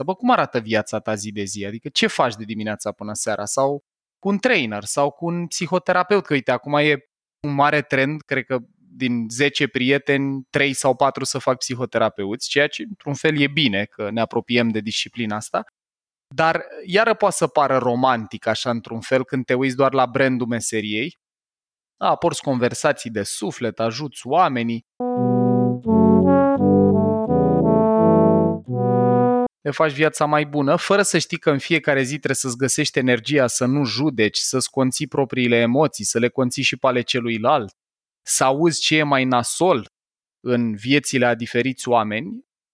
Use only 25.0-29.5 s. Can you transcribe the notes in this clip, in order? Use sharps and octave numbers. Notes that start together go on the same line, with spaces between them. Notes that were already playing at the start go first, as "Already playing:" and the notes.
Already playing: B3
B2 G3
F#2 C#3 F#3 A3
C#4
G2 D3 G3 B3
A3
E2 C#3 E3 G3 B3
A3
F#2 E3 G3
B2 G3 B3